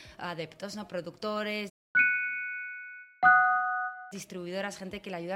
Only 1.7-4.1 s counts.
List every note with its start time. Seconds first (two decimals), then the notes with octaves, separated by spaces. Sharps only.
1.95 F#6 C#7 D#7
3.23 F#5 D#6 F#6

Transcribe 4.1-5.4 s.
distribuidoras, gente que le ayuda